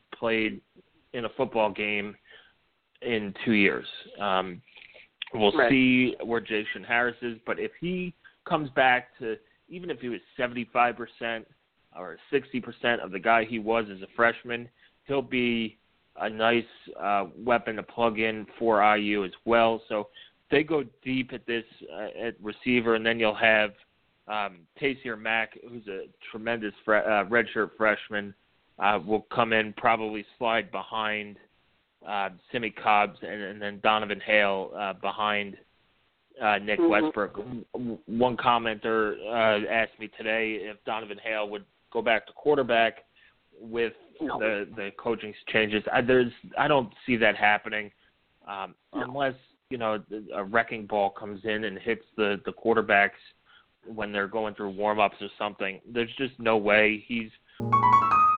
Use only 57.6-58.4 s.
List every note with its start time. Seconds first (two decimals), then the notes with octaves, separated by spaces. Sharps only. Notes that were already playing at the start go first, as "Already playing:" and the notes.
Already playing: A#2 G#3
57.72 C#6
57.83 B5
57.93 C#6
58.02 E6
58.11 D#6